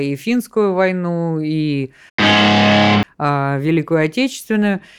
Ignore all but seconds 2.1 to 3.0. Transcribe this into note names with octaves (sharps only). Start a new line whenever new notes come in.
G#2 C#4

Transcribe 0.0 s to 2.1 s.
и финскую войну, и